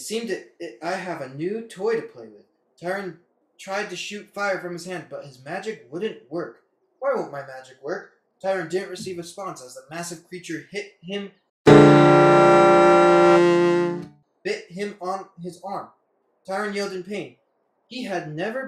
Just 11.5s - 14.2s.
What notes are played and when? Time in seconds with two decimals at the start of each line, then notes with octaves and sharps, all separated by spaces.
11.67 D3 F3 G3 G#3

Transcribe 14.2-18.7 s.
bit him on his arm. Tyron yelled in pain. He had never